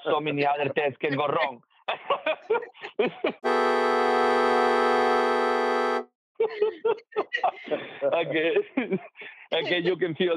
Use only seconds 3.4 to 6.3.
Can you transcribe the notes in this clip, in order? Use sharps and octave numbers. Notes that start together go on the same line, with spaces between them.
B3 F#4 G#4 A4 E5 G5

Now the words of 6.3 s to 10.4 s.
okay, okay, you can feel